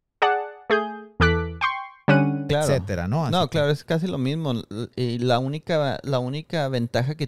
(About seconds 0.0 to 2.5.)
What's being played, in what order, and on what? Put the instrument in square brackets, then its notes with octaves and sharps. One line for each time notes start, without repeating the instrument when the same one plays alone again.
[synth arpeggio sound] G#4 D5 F#5 A5
A3 G#4 G6
E2 E3 A4 D6 F#6 B6
G5 C6 C#6
D3 G3 C#4 F#5 D#7